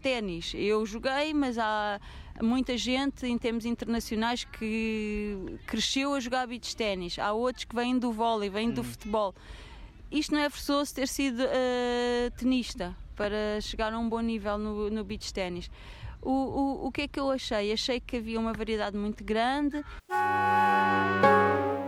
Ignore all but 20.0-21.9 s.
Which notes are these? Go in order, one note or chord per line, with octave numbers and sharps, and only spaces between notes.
G2 F#4 G#5
C#4 G#4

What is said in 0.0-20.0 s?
ténis. Eu joguei, mas há muita gente em termos internacionais que cresceu a jogar beach ténis. Há outros que vêm do vôlei, vêm hum. do futebol. Isto não é forçoso ter sido uh, tenista para chegar a um bom nível no, no beach ténis. O, o, o que é que eu achei? Achei que havia uma variedade muito grande.